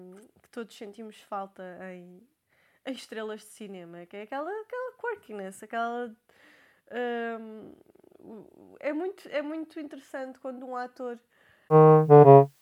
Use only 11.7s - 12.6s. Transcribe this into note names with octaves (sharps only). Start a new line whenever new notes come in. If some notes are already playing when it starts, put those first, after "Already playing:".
Already playing: D#3
D3
C#3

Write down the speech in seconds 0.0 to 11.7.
que todos sentimos falta em, em estrelas de cinema, que é aquela, aquela quirkiness, aquela. Um, é, muito, é muito interessante quando um ator